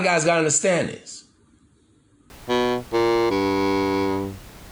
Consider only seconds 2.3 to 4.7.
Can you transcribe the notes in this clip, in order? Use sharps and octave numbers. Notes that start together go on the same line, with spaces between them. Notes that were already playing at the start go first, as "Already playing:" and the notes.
B2
A#2
G2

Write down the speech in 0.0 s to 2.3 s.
of guys gotta understand this.